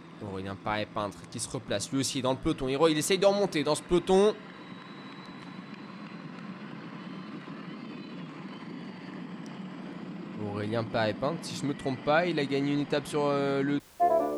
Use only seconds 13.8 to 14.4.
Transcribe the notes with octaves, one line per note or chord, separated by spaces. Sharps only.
D2 F4
E4
D4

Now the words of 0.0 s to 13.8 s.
Aurélien paraît peintre qui se replace lui aussi dans le peloton. Il essaye de remonter dans ce peloton. Aurélien Paré-Peintre, si je me trompe pas, il a gagné une étape sur euh, le